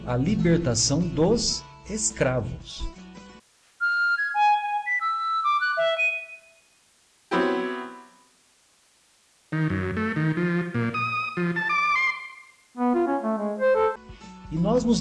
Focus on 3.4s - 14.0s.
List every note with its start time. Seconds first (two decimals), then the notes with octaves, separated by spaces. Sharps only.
3.81 F6
4.18 G#6
4.34 G#5
4.63 G#5
4.86 B6
5.01 E6
5.44 D6
5.61 F#6
5.77 E5
5.98 D#7
7.31 F#3 B3 C4 E4 G4
9.52 D#3
9.70 F#2
9.97 A3
10.16 D#3
10.37 F3
10.74 A#2
10.94 D#6
11.37 F3
11.56 A5
11.69 D6
11.95 C6
12.77 B3
12.94 F4
13.07 C#4
13.23 A3
13.38 G#3
13.59 C5
13.75 A4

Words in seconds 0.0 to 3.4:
a libertação dos escravos.